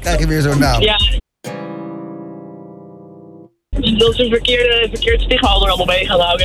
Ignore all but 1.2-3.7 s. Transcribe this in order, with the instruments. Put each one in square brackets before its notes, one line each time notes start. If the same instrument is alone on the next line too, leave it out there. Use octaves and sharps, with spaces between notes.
[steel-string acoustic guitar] G#2 C#3 E3 G3